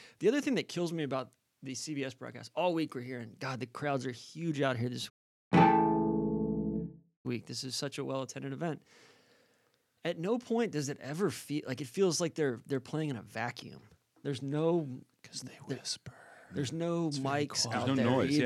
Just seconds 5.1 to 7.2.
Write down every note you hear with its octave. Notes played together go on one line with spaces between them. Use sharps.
C#2 E3 A3 G5 A5